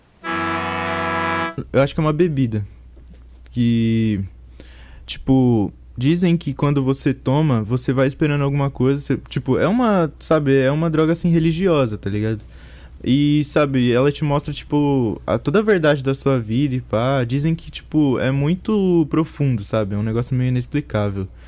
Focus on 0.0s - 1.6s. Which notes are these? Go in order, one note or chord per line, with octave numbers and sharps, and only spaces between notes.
F#2 E3 B3 E4
F#4
E4